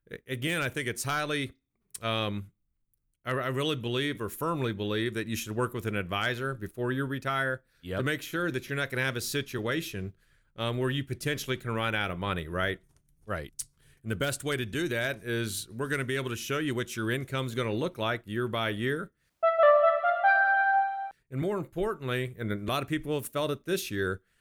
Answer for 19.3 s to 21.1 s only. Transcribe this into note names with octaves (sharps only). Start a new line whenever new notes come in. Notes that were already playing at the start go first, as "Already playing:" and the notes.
E5
E5
D5
E5
F5
G5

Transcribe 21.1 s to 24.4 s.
And more importantly, and a lot of people have felt it this year,